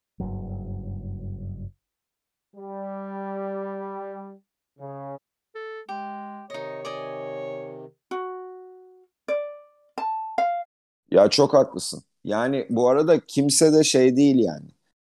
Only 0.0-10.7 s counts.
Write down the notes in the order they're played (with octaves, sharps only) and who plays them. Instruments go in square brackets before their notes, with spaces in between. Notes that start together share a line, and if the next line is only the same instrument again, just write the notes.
[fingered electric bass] F#1 G2 F#3
[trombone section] G3
C#3
[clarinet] A4
[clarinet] G#3 [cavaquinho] G4
[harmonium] C3 D#3 [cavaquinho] D#4 D#5 [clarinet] C#5
[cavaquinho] D5 D#5 G#5
[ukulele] F#4
D5
A5
F5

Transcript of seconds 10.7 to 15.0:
Ya çok haklısın. Yani bu arada kimse de şey değil yani.